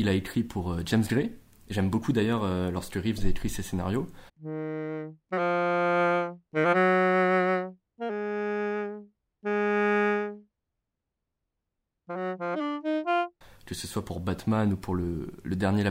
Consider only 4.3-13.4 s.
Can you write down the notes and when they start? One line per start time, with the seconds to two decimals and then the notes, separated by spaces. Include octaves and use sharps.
4.39 D#3
5.32 F#3
5.38 F3
6.55 D#3
6.65 F3
6.74 F#3
8.00 A#3
8.10 G#3
9.45 G#3
12.09 F3
12.16 F#3
12.38 F3
12.55 D#4
12.61 D4
12.83 D#4
13.06 F4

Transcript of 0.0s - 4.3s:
Il a écrit pour James Gray. J'aime beaucoup d'ailleurs lorsque Reeves a écrit ses scénarios,